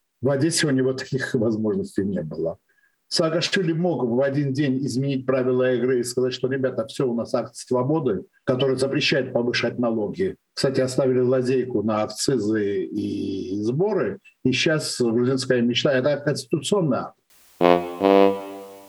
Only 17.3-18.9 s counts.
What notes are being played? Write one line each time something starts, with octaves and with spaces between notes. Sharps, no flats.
F2
G2